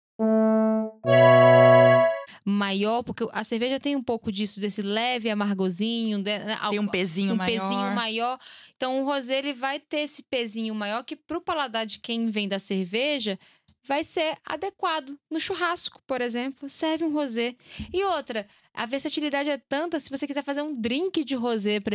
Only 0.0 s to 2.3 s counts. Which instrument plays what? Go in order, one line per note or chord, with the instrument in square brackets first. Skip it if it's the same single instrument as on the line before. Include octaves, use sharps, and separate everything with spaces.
[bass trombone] A3
[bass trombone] B2 [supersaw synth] C#5 B5 [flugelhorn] E5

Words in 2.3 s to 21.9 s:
maior, porque a cerveja tem um pouco disso, desse leve amargozinho, de- né, Tem um pezinho um maior. pezinho maior. Então o rosé ele vai ter esse pezinho maior que pro paladar de quem vem da cerveja vai ser adequado. No churrasco, por exemplo, serve um rosé. E outra, a versatilidade é tanta, se você quiser fazer um drink de rosé para